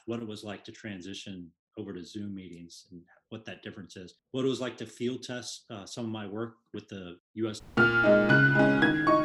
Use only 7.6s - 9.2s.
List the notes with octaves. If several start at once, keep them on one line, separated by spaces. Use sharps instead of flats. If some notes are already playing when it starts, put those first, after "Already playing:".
A#2 F6
G#3 D#4
C#3 F#6
G#3 C#4
D#3 G#6
D#4 C#6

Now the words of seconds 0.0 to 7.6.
What it was like to transition over to Zoom meetings and what that difference is. What it was like to field test uh, some of my work with the U.S.